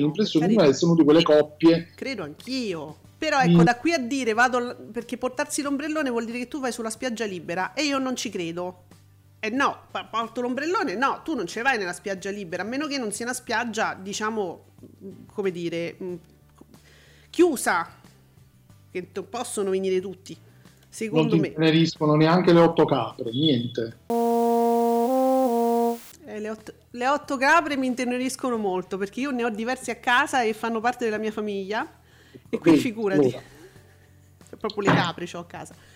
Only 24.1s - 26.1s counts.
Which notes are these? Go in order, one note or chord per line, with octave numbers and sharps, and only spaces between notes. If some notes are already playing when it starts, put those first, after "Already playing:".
Already playing: A#3
C4
A#3